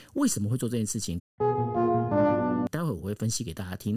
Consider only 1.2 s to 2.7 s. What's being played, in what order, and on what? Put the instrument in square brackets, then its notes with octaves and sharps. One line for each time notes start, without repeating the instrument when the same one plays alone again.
[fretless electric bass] B2 B3 [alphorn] G#4
[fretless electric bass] A#2 A#3
[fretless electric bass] A#2 A#3 [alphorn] F4
[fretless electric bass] A#2 A#3
A#3
[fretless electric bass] G#2 G#3 [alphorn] D4
[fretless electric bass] B1 B2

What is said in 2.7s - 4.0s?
待会我会分析给大家听。